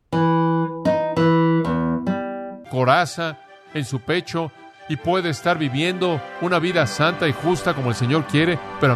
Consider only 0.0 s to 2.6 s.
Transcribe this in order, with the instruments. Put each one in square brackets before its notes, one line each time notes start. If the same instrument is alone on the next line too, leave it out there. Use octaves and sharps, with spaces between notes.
[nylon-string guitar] E3
D#4
E3
E2
G3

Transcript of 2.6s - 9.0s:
coraza en su pecho y puede estar viviendo una vida santa y justa como el Señor quiere, pero a